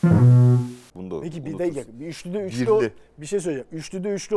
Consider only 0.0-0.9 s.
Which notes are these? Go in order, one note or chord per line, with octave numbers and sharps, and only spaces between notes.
F3
G#2
B2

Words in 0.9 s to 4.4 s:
bunu da Peki bir de bir üçlüde üçlü Birli. ol- bir şey söyleyeceğim. Üçlüde üçlü